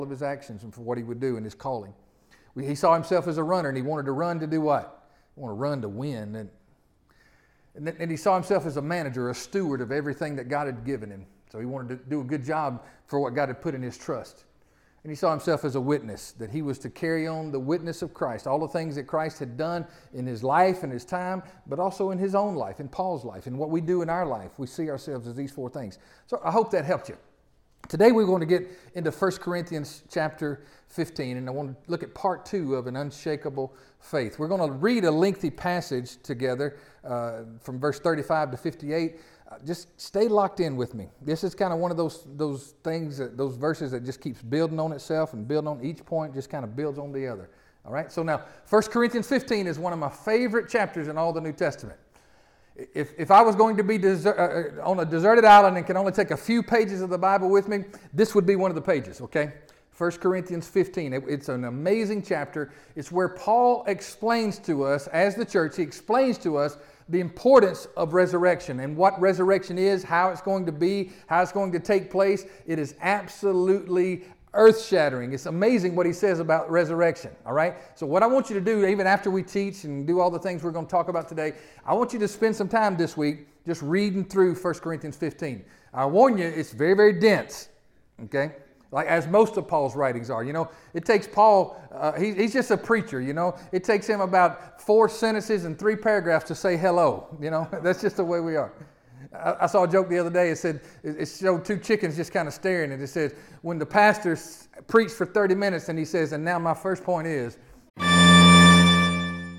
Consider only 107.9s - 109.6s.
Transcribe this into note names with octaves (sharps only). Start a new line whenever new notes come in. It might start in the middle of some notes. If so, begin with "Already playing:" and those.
F2 D6 A6